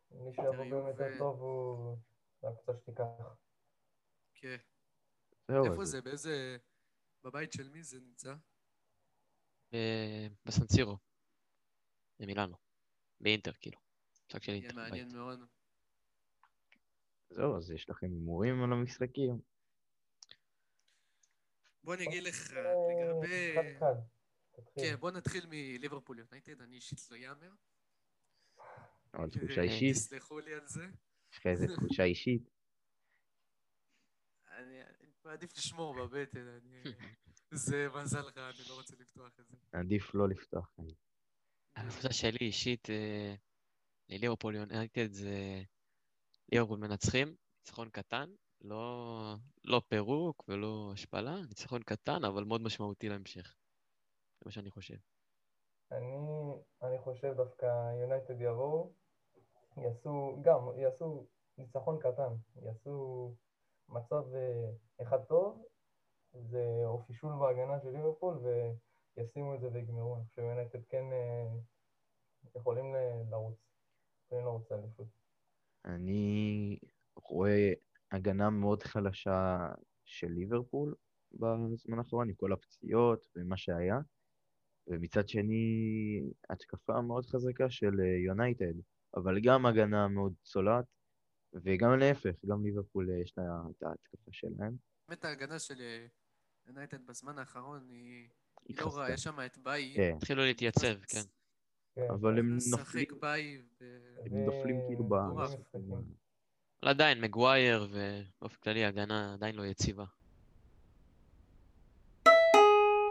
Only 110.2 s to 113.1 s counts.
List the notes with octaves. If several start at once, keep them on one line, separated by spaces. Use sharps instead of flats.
E5
G#4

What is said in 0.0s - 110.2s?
מי שיבוא אינטר באמת. יותר טוב הוא... הקבוצה שתיקח. כן. איפה זה? באיזה... בבית של מי זה נמצא? אה, בסנסירו, במילאנו, באינטר כאילו. משחק של יהיה אינטר. מעניין בבית. מאוד. זהו, אז יש לכם הימורים על המשחקים? בוא אני אגיד לך, אה, לגבי... כן, בוא נתחיל מליברפול יונייטד, אני אישית לא יאמר. אבל תחושה אה, אישית? תסלחו לי על זה. יש לך איזה תחושה אישית? אני אני מעדיף לשמור בבטן, אני... זה מזל לך, אני לא רוצה לפתוח את זה. עדיף לא לפתוח. התחושה שלי אישית אה, לליברפול יונייטד זה ליברפול מנצחים, ניצחון קטן, לא, לא פירוק ולא השפלה, ניצחון קטן אבל מאוד משמעותי להמשך. זה מה שאני חושב. אני, אני חושב דווקא יונייטד יבואו, יעשו, גם, יעשו ניצחון קטן, יעשו מצב אה, אחד טוב, זה או פישול בהגנה של ליברפול, וישימו את זה ויגמרו. אני חושב שיונייטד כן אה, יכולים ל- לרוץ, יכולים לרוץ לאליפות. אני רואה הגנה מאוד חלשה של ליברפול בזמן האחרון, עם כל הפציעות ומה שהיה, ומצד שני, התקפה מאוד חזקה של אה, יונייטד, אבל גם הגנה מאוד צולעת. וגם להפך, גם ליברפול אה, יש לה את ההתקפה שלהם. באמת ההגנה של אה, יונייטד בזמן האחרון היא היא לא. רעה, יש שם את ביי. כן, התחילו להתייצב, כן. כן. אבל הם נופלים, הם נופלים כאילו ב... אבל עדיין, מגווייר ובאופן כללי ההגנה עדיין לא יציבה.